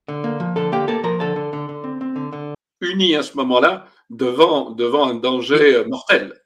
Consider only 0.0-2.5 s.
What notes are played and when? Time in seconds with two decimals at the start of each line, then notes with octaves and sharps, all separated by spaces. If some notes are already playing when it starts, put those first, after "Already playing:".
0.08 D3
0.24 A#3
0.40 F3
0.56 D3 A4 A5
0.72 A#3 G4 G5
0.88 A#3 A4 A5
1.04 F3 A#4 A#5
1.20 D3 A4 A5
1.36 D3
1.53 D3
1.69 D3
1.84 C4
2.01 C4
2.16 D3
2.33 D3